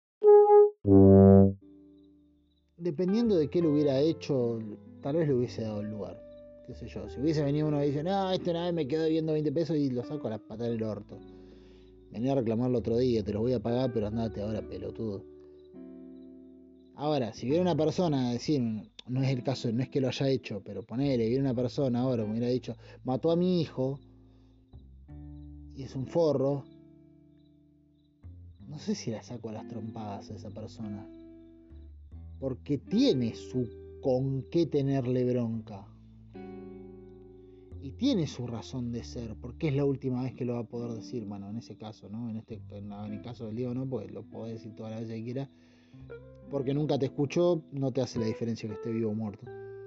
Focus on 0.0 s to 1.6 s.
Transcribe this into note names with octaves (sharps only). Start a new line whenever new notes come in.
G#4
G2